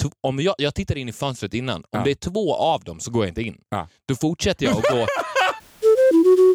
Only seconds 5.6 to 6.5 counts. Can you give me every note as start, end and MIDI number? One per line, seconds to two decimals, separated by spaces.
5.83 5.94 69
5.96 6.12 72
6.12 6.22 64
6.24 6.34 66
6.37 6.51 66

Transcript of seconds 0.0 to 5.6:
Om jag, jag tittar in i fönstret innan, om det är två av dem så går jag inte in. Då fortsätter jag att gå